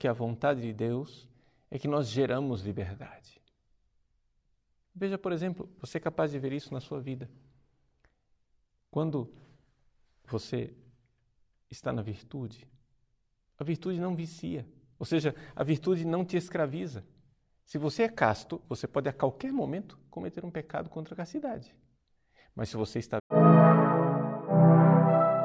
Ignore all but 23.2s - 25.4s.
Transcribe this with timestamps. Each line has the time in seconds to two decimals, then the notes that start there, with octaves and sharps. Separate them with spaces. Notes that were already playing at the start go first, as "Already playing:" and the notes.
23.30 C#3 E3 A3 D#5
24.47 C3 E3 G3
25.05 E5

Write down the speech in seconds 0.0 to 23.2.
que é a vontade de Deus, é que nós geramos liberdade. Veja, por exemplo, você é capaz de ver isso na sua vida. Quando você está na virtude, a virtude não vicia, ou seja, a virtude não te escraviza. Se você é casto, você pode a qualquer momento cometer um pecado contra a castidade. Mas se você está